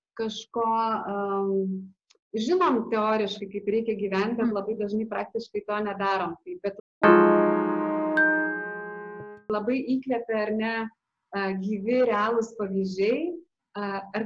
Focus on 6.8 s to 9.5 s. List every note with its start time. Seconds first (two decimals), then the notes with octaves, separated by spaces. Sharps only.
7.03 F3 F#3 G#3 D#4 F4 A4 D#5
8.17 G6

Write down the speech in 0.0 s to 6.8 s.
kažko, um, žinom teoriškai, kaip reikia gyventi, bet Mm. labai dažnai praktiškai to nedarom. Tai, bet